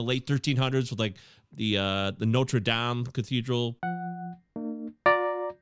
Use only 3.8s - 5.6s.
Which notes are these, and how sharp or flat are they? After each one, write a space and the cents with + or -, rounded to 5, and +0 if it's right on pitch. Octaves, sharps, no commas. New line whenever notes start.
F3 +0 F#5 +0
A#3 -35 D4 +45
F4 +45 D5 +0 A#5 +0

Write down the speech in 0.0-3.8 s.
the late 1300s, with like the uh, the Notre Dame Cathedral